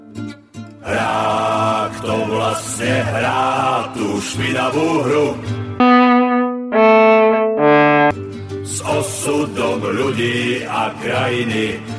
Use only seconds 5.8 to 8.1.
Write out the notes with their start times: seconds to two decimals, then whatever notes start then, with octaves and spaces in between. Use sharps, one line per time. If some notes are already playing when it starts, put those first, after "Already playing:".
Already playing: B3
6.75 A3
7.60 D3